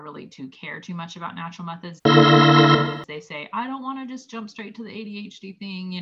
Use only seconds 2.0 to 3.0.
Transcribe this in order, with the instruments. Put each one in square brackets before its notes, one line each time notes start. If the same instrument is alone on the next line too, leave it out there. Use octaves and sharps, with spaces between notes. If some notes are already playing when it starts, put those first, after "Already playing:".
[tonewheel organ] D3 A#3 E4 C6 E6 A#6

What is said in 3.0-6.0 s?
they say, I don't want to just jump straight to the ADHD thing. You